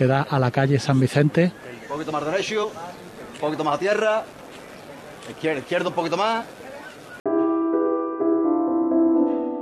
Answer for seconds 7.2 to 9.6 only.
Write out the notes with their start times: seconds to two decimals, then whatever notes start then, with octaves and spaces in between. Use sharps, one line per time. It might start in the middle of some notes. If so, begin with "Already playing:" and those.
7.26 E4 G4
7.73 G4 B4
8.20 E4 G4
8.44 D4 F4
8.67 C4 E4
8.91 C4 E4
9.14 B3 D4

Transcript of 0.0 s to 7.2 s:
da a la calle San Vicente. Un poquito más derecho, un poquito más a tierra. Izquierda, izquierda un poquito más.